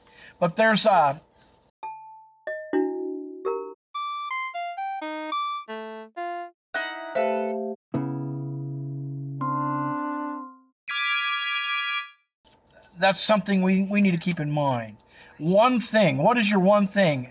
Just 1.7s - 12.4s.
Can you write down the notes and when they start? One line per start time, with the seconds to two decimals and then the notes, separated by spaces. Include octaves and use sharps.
1.83 A5
2.47 D#5
2.73 D4 E4 F#4
3.45 G4 A#4 A#5
3.95 D6
4.31 C6
4.55 F5
4.78 G5
5.02 D#4
5.32 D6
5.69 A3
6.17 F4
6.74 D#4 E4 F#5
7.15 A3 G4 A4 B4 C5 E5 F5
7.94 C#3 B3 E4
9.41 C4 D4 C6 F6
10.88 D6 F6 G#6 B6 D7 D#7